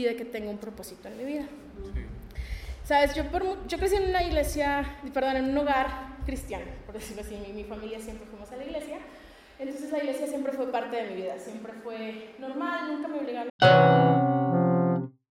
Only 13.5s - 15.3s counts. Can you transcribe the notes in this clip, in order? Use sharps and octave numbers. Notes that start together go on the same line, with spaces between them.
C3 E3 C#4 C#5 F#5
F3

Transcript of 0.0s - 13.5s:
de que tengo un propósito en mi vida. Sabes, yo, yo crecí en una iglesia, perdón, en un hogar cristiano, por decirlo así, mi, mi familia siempre fuimos a la iglesia, entonces la iglesia siempre fue parte de mi vida, siempre fue normal, nunca me obligaron